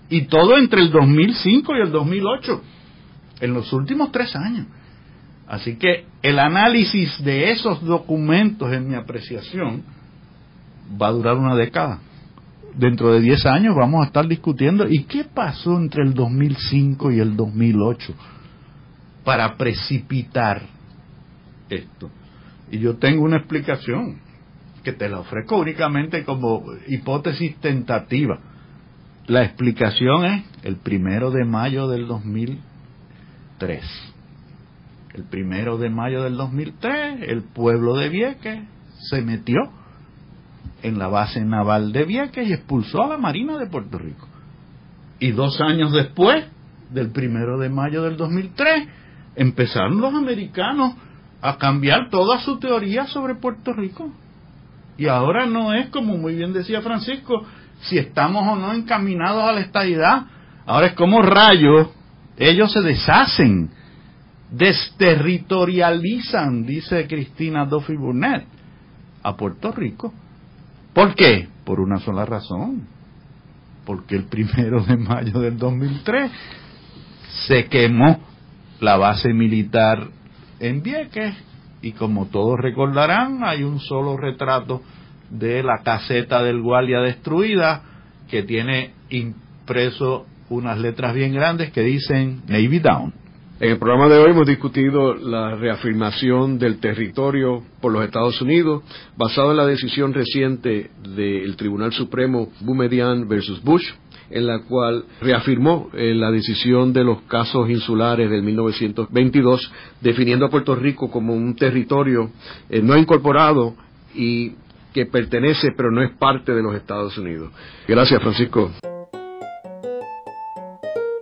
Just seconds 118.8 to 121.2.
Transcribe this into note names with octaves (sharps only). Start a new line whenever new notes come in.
F3
F#4
F5
F#3
B3
A5
A5
F#3
D#5
A#4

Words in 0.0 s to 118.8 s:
Y todo entre el 2005 y el 2008. En los últimos tres años. Así que el análisis de esos documentos, en mi apreciación, va a durar una década. Dentro de 10 años vamos a estar discutiendo y qué pasó entre el 2005 y el 2008 para precipitar esto. Y yo tengo una explicación que te la ofrezco únicamente como hipótesis tentativa. La explicación es el primero de mayo del 2003 el primero de mayo del 2003, el pueblo de Vieques se metió en la base naval de Vieques y expulsó a la Marina de Puerto Rico. Y dos años después, del primero de mayo del 2003, empezaron los americanos a cambiar toda su teoría sobre Puerto Rico. Y ahora no es como muy bien decía Francisco, si estamos o no encaminados a la estadidad, ahora es como rayos, ellos se deshacen desterritorializan, dice Cristina Duffy Burnett, a Puerto Rico. ¿Por qué? Por una sola razón. Porque el primero de mayo del 2003 se quemó la base militar en Vieques y como todos recordarán hay un solo retrato de la caseta del Guardia destruida que tiene impreso unas letras bien grandes que dicen Navy Down. En el programa de hoy hemos discutido la reafirmación del territorio por los Estados Unidos, basado en la decisión reciente del Tribunal Supremo Boumedian versus Bush, en la cual reafirmó eh, la decisión de los casos insulares del 1922, definiendo a Puerto Rico como un territorio eh, no incorporado y que pertenece pero no es parte de los Estados Unidos. Gracias, Francisco.